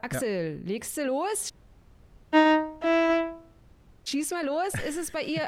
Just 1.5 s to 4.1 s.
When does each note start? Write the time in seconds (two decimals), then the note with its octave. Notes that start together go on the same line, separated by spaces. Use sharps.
2.33 D#4
2.83 E4